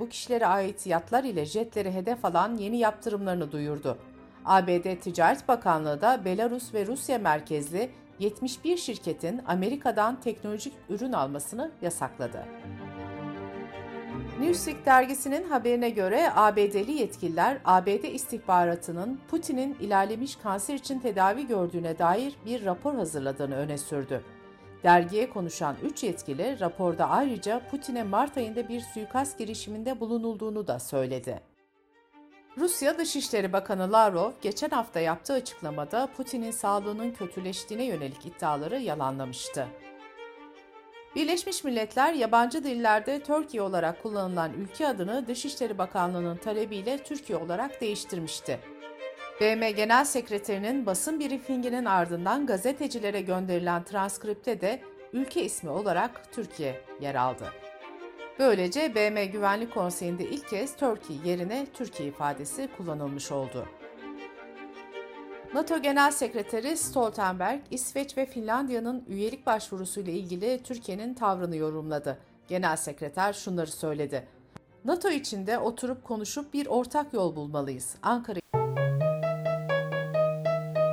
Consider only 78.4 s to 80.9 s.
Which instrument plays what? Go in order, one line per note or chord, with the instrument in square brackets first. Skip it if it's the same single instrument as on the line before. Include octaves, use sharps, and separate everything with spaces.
[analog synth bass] C3 [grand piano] A4
[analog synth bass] C#3 [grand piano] C#5
[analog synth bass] D#3 [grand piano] D#5
[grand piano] E5
E5
C#5
C#5
D#5
E5
D#5